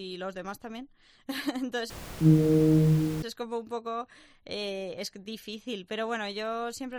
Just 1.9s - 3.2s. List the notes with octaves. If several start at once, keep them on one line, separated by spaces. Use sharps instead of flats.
D#3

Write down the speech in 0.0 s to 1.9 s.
y los demás también. Entonces